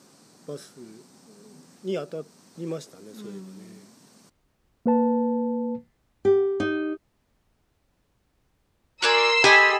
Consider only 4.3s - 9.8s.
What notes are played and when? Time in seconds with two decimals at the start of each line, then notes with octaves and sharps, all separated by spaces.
4.86 A#3 B4 A5
6.25 G4
6.60 D#4
9.02 F#4 A#4 D5 G#5 C6 E6
9.44 G4 A4 D#5 G#5 B5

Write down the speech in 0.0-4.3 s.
バスに当たりましたね、そういうのね、